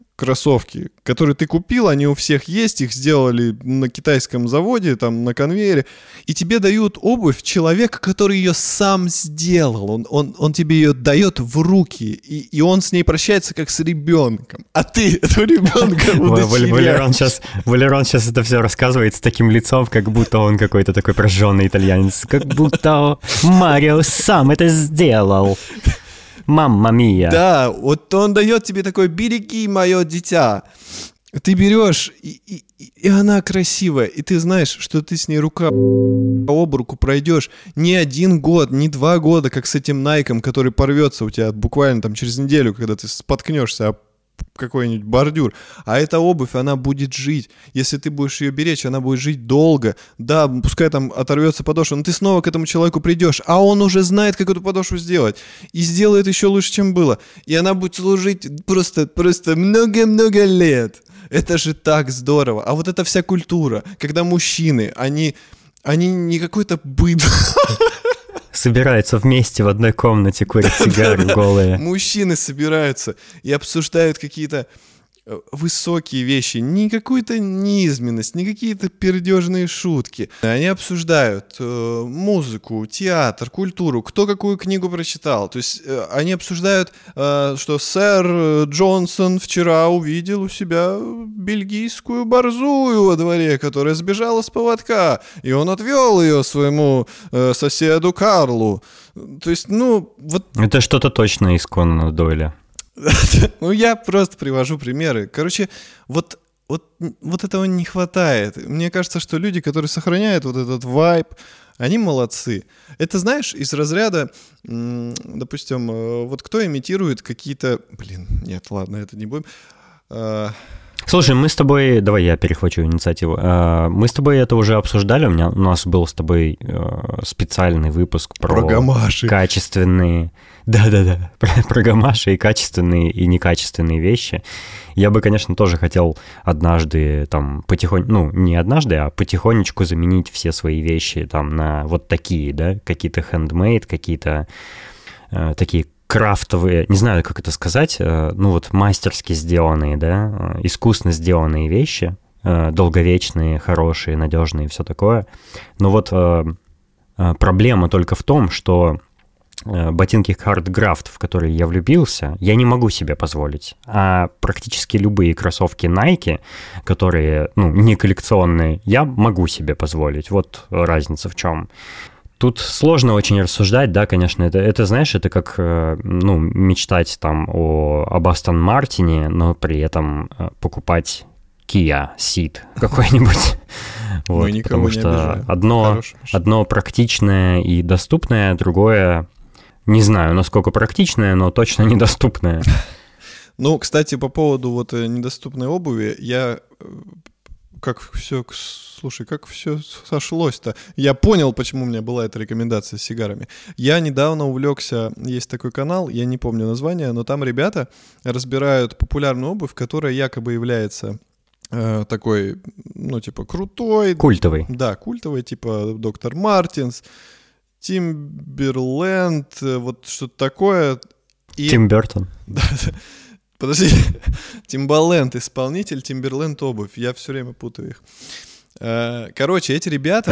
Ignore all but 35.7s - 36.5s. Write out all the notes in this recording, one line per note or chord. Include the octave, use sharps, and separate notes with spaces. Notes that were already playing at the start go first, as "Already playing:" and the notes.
Already playing: A2 G3 C4 G4 B4